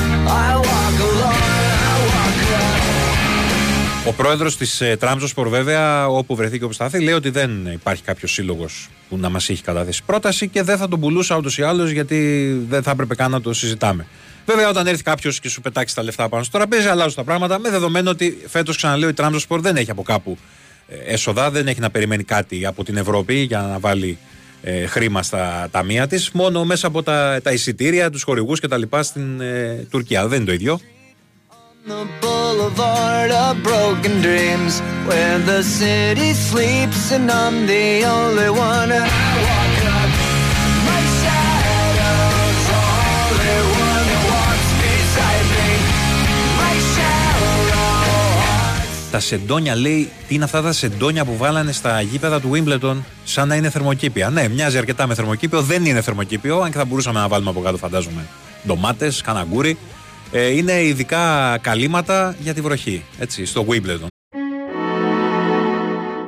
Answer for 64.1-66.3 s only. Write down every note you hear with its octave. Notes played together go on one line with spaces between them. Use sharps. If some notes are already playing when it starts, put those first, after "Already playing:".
C#4
F3 A3 B3 D#4 F#4 A4